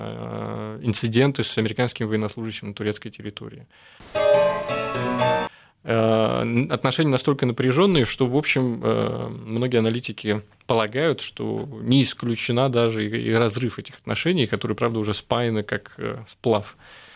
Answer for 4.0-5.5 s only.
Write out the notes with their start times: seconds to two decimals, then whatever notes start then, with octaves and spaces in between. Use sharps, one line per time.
4.15 D#4 G#4 C#5 D5
4.34 F3 A3
4.68 A3 C#4 E5
4.95 B2 F#3 B3
5.18 F#3 A#3 D#4 A5